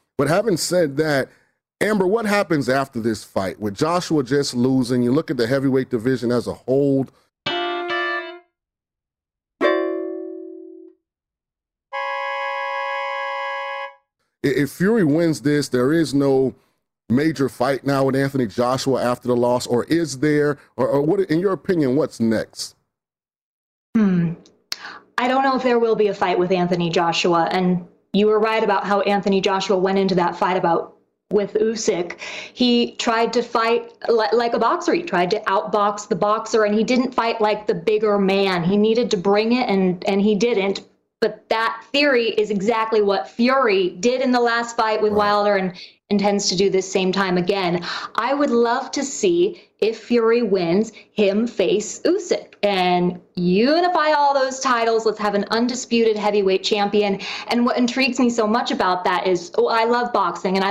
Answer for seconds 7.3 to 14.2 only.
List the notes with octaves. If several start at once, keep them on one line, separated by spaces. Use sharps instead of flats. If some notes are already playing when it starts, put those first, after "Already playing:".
D4 E4 F4 G4
E4 D5
E4 F#4 C5 D5
C#5 G#5 B5 C6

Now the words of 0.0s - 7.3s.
But having said that, Amber, what happens after this fight? With Joshua just losing, you look at the heavyweight division as a whole.